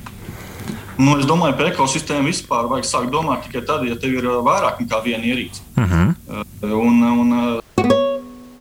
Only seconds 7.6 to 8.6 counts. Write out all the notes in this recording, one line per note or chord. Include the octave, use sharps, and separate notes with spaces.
F#4
B3
C#5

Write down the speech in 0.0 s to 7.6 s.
Nu, es domāju, ka par ekosistēmu vispār vajag sākt domāt tikai tad, ja tev ir vairāk nekā viena ierīce. Uh mhm. -huh. un, un,